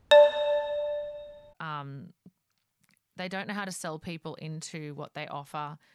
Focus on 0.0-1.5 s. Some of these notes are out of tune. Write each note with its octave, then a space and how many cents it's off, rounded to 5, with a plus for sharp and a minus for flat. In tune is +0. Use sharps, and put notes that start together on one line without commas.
D5 +0 A5 +5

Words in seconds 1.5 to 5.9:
Um, they don't know how to sell people into what they offer